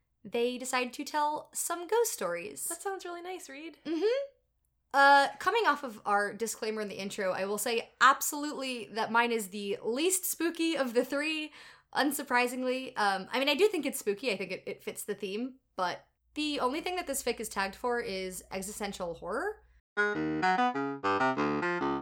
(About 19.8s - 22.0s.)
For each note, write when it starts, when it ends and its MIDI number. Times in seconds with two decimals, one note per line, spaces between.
19.97 20.10 56
20.14 20.39 39
20.42 20.55 54
20.58 20.68 59
20.74 20.94 49
21.04 21.18 43
21.20 21.30 48
21.36 21.57 38
21.62 21.76 53
21.81 21.97 37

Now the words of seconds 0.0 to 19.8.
they decide to tell some ghost stories. That sounds really nice, Reed. Mm-hmm. Uh, coming off of our disclaimer in the intro, I will say absolutely that mine is the least spooky of the three. Unsurprisingly, um, I mean, I do think it's spooky. I think it, it fits the theme, but the only thing that this fic is tagged for is existential horror,